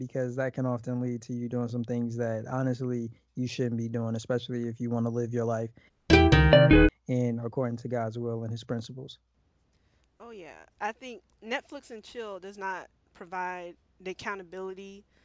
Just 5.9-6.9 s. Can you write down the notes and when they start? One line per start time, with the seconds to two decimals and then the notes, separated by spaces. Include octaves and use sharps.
6.10 E2 E4 G4
6.32 C#2 D#3
6.53 C3 D5
6.71 D#1 D#4 G#4 B4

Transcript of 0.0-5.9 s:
because that can often lead to you doing some things that honestly you shouldn't be doing, especially if you want to live your life